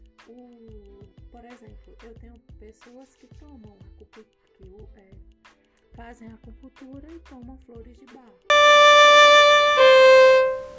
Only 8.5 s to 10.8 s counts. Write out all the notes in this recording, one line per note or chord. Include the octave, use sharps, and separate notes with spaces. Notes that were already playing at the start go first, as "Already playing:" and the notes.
Already playing: D5
C5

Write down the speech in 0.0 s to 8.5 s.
o. Por exemplo, eu tenho pessoas que tomam acupuntura, que é, fazem acupuntura e tomam flores de bar,